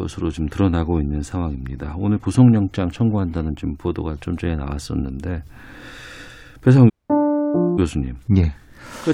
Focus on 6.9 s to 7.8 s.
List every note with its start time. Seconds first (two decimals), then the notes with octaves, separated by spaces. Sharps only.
7.10 D4
7.54 F3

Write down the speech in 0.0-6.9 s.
것으로 좀 드러나고 있는 상황입니다. 오늘 구속영장 청구한다는 좀 보도가 좀 전에 나왔었는데 배상훈